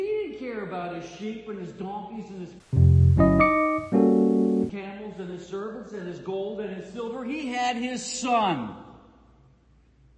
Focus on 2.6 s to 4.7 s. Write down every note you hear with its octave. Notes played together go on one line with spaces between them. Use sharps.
F2 C3
G1 F#3 C#4 E4 D#5
D#4 D#5 D6 C#7
G3 A#3 C#4 F#4 A4